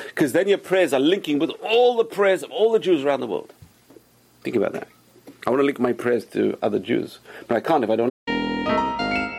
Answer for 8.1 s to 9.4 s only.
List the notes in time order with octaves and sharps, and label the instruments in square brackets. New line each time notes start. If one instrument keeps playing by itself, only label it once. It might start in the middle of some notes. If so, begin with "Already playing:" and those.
[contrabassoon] E1 [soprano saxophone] A#4
[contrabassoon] C2 [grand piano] A3 D#5
[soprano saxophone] D#5 [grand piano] A#5
[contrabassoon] G#1 [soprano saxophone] F5
[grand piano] C#7 E7